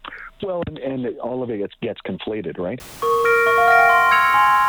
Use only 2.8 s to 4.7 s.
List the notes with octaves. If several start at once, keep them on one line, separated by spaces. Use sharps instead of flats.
A#4 C#6
A#4 F6 A#6 D7
E5 C#6
F5
F#5 F6 A#6 D7
G5
C6
E6 G#6 C#7 F7
G#5 C6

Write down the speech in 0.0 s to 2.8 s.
Well, and, and all of it gets, gets conflated, right?